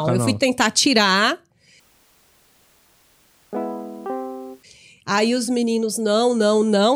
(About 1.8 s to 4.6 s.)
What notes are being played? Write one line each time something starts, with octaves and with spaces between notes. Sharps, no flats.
G#3 B3 E4
C4 G4